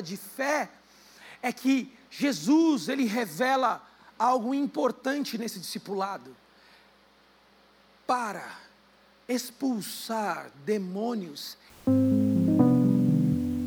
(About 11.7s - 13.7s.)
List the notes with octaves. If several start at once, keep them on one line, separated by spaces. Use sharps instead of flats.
G#2 C4
G#3
F3
D#4
C3 B3 D4
G3
D#3
F2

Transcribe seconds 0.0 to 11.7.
de fé, é que Jesus, ele revela algo importante nesse discipulado. Para expulsar demônios,